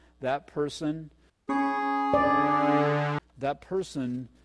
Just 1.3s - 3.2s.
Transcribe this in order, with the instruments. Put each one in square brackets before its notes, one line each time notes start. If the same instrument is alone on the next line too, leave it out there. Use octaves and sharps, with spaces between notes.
[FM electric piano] C#4 B5 C#6 [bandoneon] G#4
[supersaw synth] D3 [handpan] D5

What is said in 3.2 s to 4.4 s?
that person